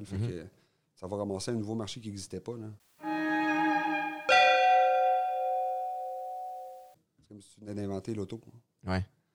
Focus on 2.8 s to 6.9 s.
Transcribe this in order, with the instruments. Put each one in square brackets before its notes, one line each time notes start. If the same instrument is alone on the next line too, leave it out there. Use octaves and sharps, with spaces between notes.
[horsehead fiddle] D#4 G#5
[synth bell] C5 D5 F#5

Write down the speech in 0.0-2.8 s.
Fait Mhm. que ça va ramasser un nouveau marché qui n'existait pas.